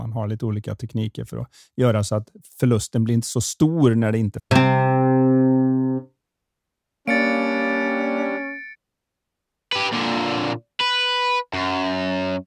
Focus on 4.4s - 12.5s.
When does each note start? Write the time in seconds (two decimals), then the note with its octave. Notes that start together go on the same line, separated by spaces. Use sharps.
4.51 C3 C4
7.08 G3 A#3 C#4 D4 A6 C#7 D7
9.72 G4 B4
9.92 A#2 D3
10.80 B4
11.53 F#2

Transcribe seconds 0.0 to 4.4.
man har lite olika tekniker för att göra så att förlusten blir inte så stor när det inte